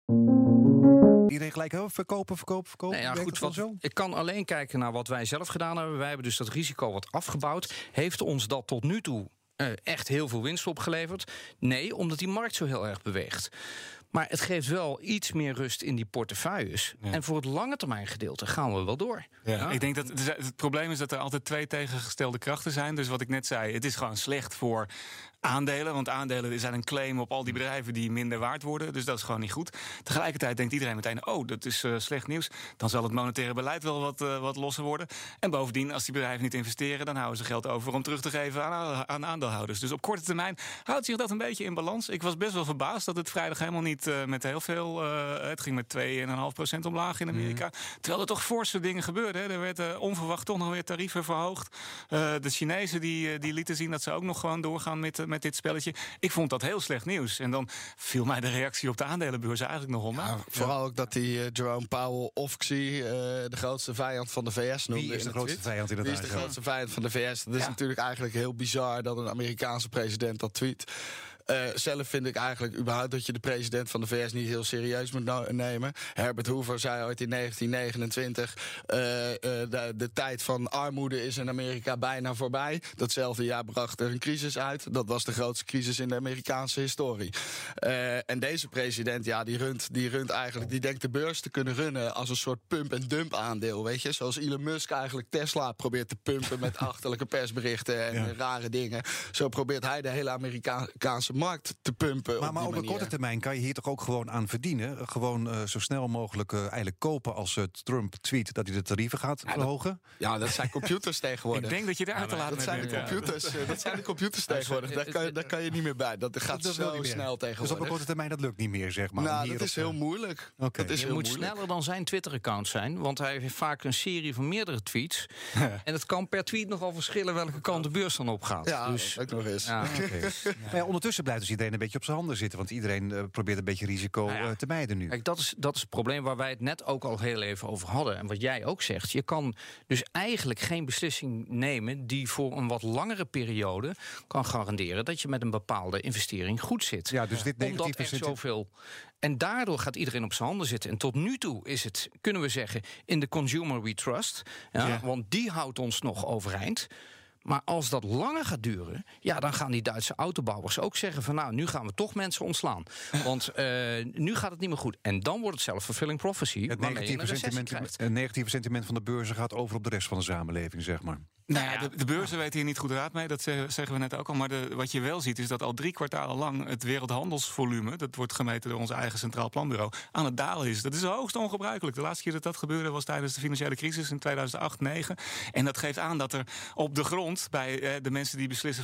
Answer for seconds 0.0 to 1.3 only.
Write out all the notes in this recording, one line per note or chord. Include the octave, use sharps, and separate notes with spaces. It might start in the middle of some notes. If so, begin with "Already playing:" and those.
A#2
C4
A#2
C#3
C#4
G#3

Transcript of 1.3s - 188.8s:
Iedereen gelijk oh, verkopen, verkopen, verkopen? Nee, ja, goed, wat, zo? Ik kan alleen kijken naar wat wij zelf gedaan hebben. Wij hebben dus dat risico wat afgebouwd. Heeft ons dat tot nu toe echt heel veel winst opgeleverd? Nee, omdat die markt zo heel erg beweegt. Maar het geeft wel iets meer rust in die portefeuilles. En voor het lange termijn gedeelte gaan we wel door. Ja. Ik denk dat het probleem is dat er altijd twee tegengestelde krachten zijn. Dus wat ik net zei, het is gewoon slecht voor aandelen. Want aandelen zijn een claim op al die bedrijven die minder waard worden. Dus dat is gewoon niet goed. Tegelijkertijd denkt iedereen meteen: oh, dat is uh, slecht nieuws. Dan zal het monetaire beleid wel wat, uh, wat losser worden. En bovendien, als die bedrijven niet investeren, dan houden ze geld over om terug te geven aan, aan aandeelhouders. Dus op korte termijn houdt zich dat een beetje in balans. Ik was best wel verbaasd dat het vrijdag helemaal niet uh, met heel veel. het ging met 2,5% omlaag in Amerika. Mm. Terwijl er toch forse dingen gebeurden. Hè. Er werd onverwacht toch nog weer tarieven verhoogd. de Chinezen die, die lieten zien dat ze ook nog gewoon doorgaan met met dit spelletje. Ik vond dat heel slecht nieuws. En dan viel mij de reactie op de aandelenbeurs eigenlijk nog om. Ja, vooral ook dat die uh, Jerome Powell Ofxie uh, de grootste vijand van de VS noemde. Wie is de grootste vijand in het Wie is de grootste vijand van de VS? Dat is natuurlijk eigenlijk heel bizar dat een Amerikaanse president dat tweet. Uh, zelf vind ik eigenlijk überhaupt dat je de president van de VS niet heel serieus moet nemen. Herbert Hoover zei ooit in 1929: uh, uh, de, de, tijd van armoede is in Amerika bijna voorbij. Datzelfde jaar bracht er een crisis uit. Dat was de grootste crisis in de Amerikaanse historie. Eh, en deze president, ja, die runt, die runt eigenlijk, die denkt de beurs te kunnen runnen als een soort pump-en-dump aandeel. Weet je, zoals Elon Musk eigenlijk Tesla probeert te pumpen met achterlijke persberichten en ja. rare dingen. Zo probeert hij de hele Amerikaanse markt te pumpen. Maar, maar op, een korte termijn kan je hier toch ook gewoon aan verdienen? Gewoon uh, zo snel mogelijk uh, eigenlijk kopen als uh, Trump tweet dat hij de tarieven gaat ja, verhogen? Dat, ja, dat zijn computers tegenwoordig. Ik denk dat je daar te laten dat zijn de computers. dat zijn de computers tegenwoordig. Daar kan, je, daar kan je niet meer bij. Dat gaat dat zo snel tegenwoordig. Dus op een korte termijn dat lukt niet meer, zeg maar. Nou, dat is heel moeilijk. Okay. Dat is je heel moet moeilijk. sneller dan zijn Twitter-account zijn, want hij heeft vaak een serie van meerdere tweets. en het kan per tweet nogal verschillen welke kant de beurs dan op gaat. Ja, dus, ook nog eens. Ja. Okay. ja. ondertussen blijft dus iedereen een beetje op zijn handen zitten. Want iedereen uh, probeert een beetje risico nou ja. uh, te mijden nu. Kijk, dat is, dat is het probleem waar wij het net ook al heel even over hadden. En wat jij ook zegt. Je kan dus eigenlijk geen beslissing nemen die voor een wat langere periode kan garanderen dat je met een bepaalde investering goed zit. Ja, dus dit Omdat er zoveel. En daardoor gaat iedereen op zijn handen zitten. En tot nu toe is het, kunnen we zeggen, in de consumer we trust. Ja, ja. Want die houdt ons nog overeind. Maar als dat langer gaat duren, ja, dan gaan die Duitse autobouwers ook zeggen van nou, nu gaan we toch mensen ontslaan. Want uh, nu gaat het niet meer goed. En dan wordt het zelf-fulfilling prophecy. Het negatieve sentiment, het negatieve sentiment van de beurzen gaat over op de rest van de samenleving, zeg maar. Nou ja, de, de beurzen weten hier niet goed raad mee, dat zeggen we net ook al. Maar de, wat je wel ziet is dat al drie kwartalen lang het wereldhandelsvolume, dat wordt gemeten door ons eigen Centraal Planbureau, aan het dalen is. Dat is hoogst ongebruikelijk. De laatste keer dat dat gebeurde was tijdens de financiële crisis in 2008, 2009. En dat geeft aan dat er op de grond, bij eh, de mensen die beslissen